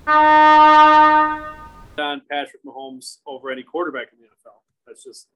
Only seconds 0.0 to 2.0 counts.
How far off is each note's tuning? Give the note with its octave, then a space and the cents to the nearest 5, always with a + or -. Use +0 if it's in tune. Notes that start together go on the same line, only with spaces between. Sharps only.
D#4 -30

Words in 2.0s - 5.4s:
on Patrick Mahomes over any quarterback in the NFL. That's just